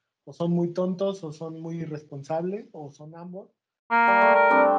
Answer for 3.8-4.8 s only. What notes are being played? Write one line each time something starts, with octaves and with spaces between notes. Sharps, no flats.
A#3
G3
A3
A#4
G3 C4 D4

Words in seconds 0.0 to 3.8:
o son muy tontos o son muy irresponsables o son ambos,